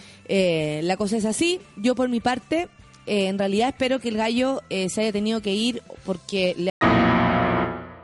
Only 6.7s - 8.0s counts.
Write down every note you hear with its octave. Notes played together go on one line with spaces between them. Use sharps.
B1 F2 A#2 E4 D#6 A#6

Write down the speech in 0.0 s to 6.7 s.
Eh, la cosa es así. Yo por mi parte, eh, en realidad espero que el gallo eh, se haya tenido que ir porque le